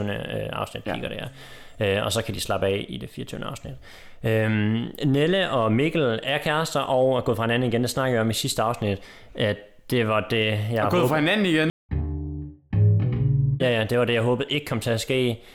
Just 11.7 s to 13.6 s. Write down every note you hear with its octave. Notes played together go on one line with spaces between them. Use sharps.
D#2 D3
E2 G#2
B2 D#3
A#1 C#3